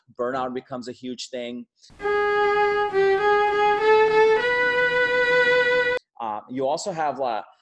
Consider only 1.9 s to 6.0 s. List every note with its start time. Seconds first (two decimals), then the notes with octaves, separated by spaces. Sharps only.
2.02 G#4
2.91 G4
3.21 G#4
3.51 G#4
3.81 A4
4.10 A4
4.40 B4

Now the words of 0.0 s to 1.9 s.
Burnout becomes a huge thing.